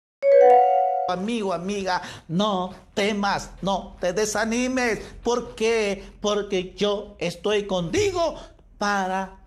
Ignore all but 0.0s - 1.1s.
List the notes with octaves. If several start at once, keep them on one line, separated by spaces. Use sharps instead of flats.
C#5
B4
F#5
F5